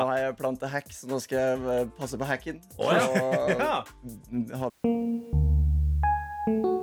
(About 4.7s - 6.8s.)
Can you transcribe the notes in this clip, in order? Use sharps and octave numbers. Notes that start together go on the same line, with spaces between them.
A#3
D2
G#5
A3
F#4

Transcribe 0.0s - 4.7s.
Nå har jeg plantet hack, så nå skal jeg eh, passe på hacken. Oh, ja. Og Ja. ha.